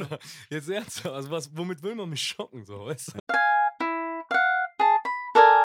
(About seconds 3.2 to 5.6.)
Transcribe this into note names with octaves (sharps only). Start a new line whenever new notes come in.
F5 G#5
E4
F5 F#5
G#4 A5
B5
A4 A#4 D5 G#5